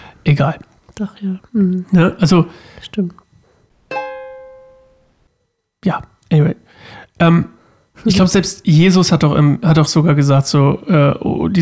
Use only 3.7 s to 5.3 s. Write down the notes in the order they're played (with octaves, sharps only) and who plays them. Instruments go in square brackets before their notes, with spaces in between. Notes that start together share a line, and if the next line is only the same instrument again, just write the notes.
[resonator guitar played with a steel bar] C5 G#5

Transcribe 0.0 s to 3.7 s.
egal. Doch, ja. Mhm. Ne? Also, stimmt.